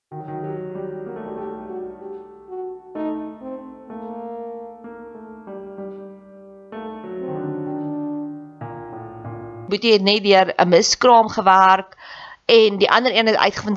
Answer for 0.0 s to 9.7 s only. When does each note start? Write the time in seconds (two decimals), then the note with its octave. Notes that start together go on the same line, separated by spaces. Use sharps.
0.12 D#3 F#4
0.20 F#3
0.28 D#3
0.43 F#3 G4
0.75 G3 G4
1.06 A#3 F#4
1.16 A3
1.27 G3
1.37 A3 G4
1.69 F#4
2.01 G4
2.48 F#4
2.95 A3 D#4
3.42 C4
3.89 A3 A#3
4.84 A#3
5.15 A3
5.47 G3
5.78 G3
6.72 A3 A#3
7.04 F#3
7.20 C4
7.28 D#3
7.35 D3
7.66 D#3 D4
8.61 A#2
8.92 A2
9.24 A#2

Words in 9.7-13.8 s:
boetie het net deur 'n miskraam gewerk en die ander een het uitgevind